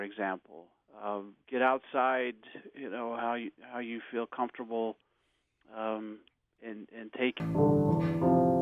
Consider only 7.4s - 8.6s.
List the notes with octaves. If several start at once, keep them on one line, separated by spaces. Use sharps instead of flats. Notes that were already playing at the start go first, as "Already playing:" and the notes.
Already playing: A1
G2 D3
E2
C3 F3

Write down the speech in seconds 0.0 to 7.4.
example, um, get outside. You know how you how you feel comfortable, um, and and take